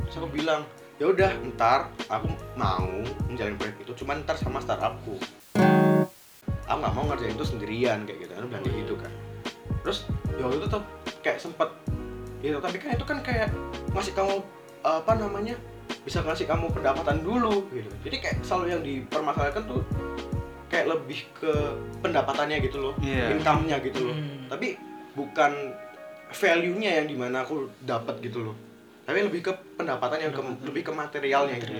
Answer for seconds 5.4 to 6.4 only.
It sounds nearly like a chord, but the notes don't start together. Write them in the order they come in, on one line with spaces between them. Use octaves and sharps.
G#3 F#3 D#3